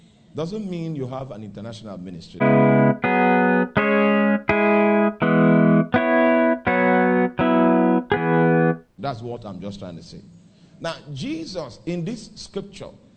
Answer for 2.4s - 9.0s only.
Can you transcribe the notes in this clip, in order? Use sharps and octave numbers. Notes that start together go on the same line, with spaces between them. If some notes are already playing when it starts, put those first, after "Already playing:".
Already playing: C#3 G#3 B3 E4
F#3 B3 G#4
G#3 C#4 G#4 C#5
G#3 E4 G#4
E3 G#3 B3
B3 E4 C#5
F#3 B3 F#4 C#5
F#3 B3 E4
E3 B3 G#4